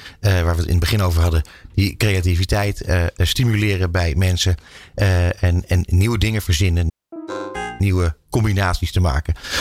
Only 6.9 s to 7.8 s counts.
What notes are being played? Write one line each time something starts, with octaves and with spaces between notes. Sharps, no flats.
D#4 E4
G2 F#4 C5 C6
A#1 G#4 G5 G6 F7